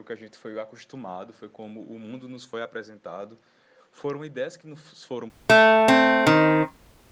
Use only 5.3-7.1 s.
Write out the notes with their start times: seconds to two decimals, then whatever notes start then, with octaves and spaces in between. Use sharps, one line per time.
5.50 A3
5.88 C4
6.27 D#3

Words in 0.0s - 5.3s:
que a gente foi acostumado, foi como o mundo nos foi apresentado. Foram ideias que nos foram